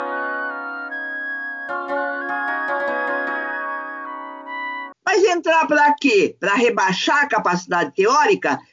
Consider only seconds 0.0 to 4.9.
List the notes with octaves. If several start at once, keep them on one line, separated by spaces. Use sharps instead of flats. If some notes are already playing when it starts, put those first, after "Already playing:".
Already playing: B3 C#4 D#4 F4
F#6
F6
G#6
C#4 F4 F6
C#4 F4 F6
F#6
G#6
F4 G#4
D#4 F#4
C#4 F4
C#4
B3 D#4
C#4 F4
D#4 F#4
B5
B5